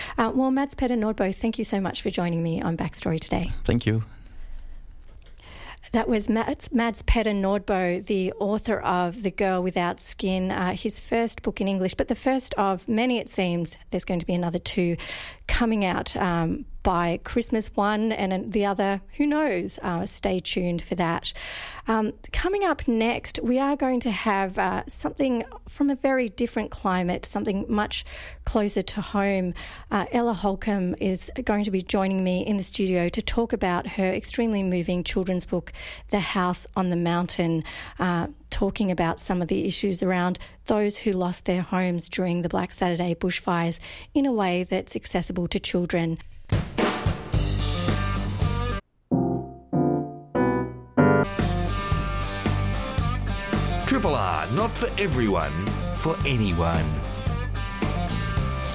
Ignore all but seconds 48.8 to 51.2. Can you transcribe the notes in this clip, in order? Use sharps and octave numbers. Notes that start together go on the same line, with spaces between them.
C2 C3 F3 C4
F2 D3 F3 B3
C2 B2 B3
G2 D3 G#3 B3